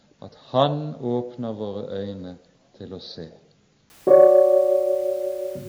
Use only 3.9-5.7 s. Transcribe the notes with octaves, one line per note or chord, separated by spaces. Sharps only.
F#4 C#5 D5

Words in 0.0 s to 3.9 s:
at Han åpner våre øyne til å se.